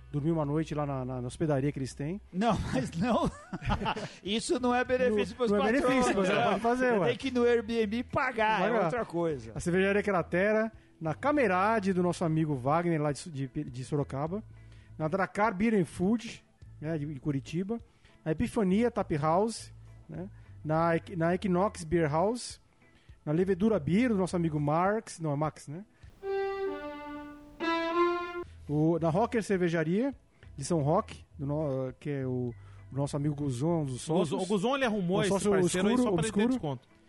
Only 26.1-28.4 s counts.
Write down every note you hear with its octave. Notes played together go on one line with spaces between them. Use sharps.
G4
D4
E4
F4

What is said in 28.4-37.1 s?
O, na Rocker Cervejaria, de São Roque, do no- que é o, o nosso amigo Guzon, um dos sócios. o Guzon, ele arrumou Um esse parceiro aí obscuro, só pra ele ter obscuro. desconto.